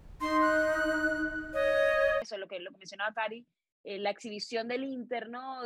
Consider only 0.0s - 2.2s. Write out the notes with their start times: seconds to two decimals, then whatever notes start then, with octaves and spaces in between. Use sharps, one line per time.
0.21 D#4 C6
0.42 F#6
1.54 C#5 D#5